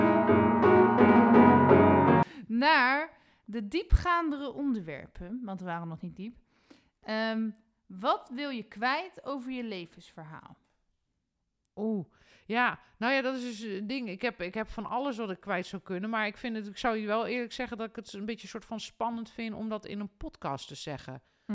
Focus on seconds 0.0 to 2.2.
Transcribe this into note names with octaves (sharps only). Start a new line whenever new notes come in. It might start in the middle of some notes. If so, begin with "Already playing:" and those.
Already playing: A#2 G#3 D#4 E4
A#2 G#3 D#4
A#2 G#3 D#4 F#4
A#2 G#3 B3 D#4
B3
A#3
F#2 C#3 G#3 B3 D#4
F#2 C#3 G#3 C#4 D#4
D#3 F#3 A#3